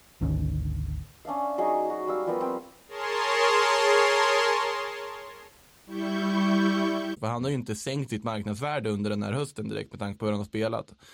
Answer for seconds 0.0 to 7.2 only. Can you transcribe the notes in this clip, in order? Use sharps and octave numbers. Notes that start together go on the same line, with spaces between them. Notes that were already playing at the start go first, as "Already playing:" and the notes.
G#1 D2 D#3 C#4
C#4 D4 E5 F5
F#3 D#4 G#4 C#6
F#4
G3 F5 E6
F3 G3 B3 A#4
C4 G5
G#4 A#4 C#5 A5 C6
G3 E4 C#6 G6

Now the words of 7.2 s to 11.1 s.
För han har ju inte sänkt sitt marknadsvärde under den här hösten direkt med tanke på hur han har spelat.